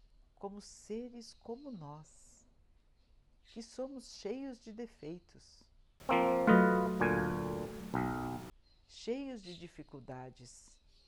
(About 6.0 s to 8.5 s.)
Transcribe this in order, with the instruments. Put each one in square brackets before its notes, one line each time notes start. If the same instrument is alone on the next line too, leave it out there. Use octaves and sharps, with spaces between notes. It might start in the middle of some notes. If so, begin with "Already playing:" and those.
[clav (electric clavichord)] F3 A#3 C4
[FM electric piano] F#3 A3 [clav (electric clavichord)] F4 B4 D#5
[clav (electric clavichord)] D2 A#2 G#5
B1